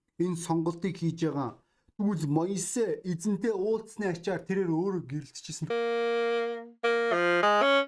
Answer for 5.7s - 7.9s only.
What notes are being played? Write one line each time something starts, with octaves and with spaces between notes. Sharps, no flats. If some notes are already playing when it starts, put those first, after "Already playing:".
Already playing: A#3
A#3
F3
G#3
C#4